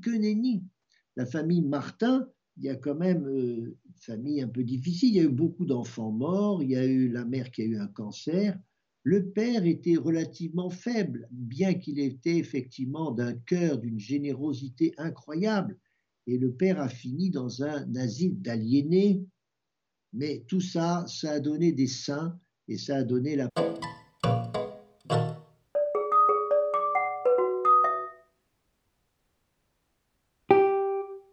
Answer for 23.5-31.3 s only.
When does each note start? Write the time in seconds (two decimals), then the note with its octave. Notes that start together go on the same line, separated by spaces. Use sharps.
23.57 E3 G#3 A3 B3 C4 D4
23.82 A5 B5
24.24 A#1 A#2 C#3 B4 C#6 D6
24.55 G#3 B3
25.10 A#2 D#3 F#4 A4 A#4 A5
25.75 D5
25.95 G#4
26.12 D#6
26.29 G#4
26.51 D5
26.74 D6
26.95 F#5
27.25 B4
27.38 F#4
27.65 D#6
27.84 E5
30.51 G4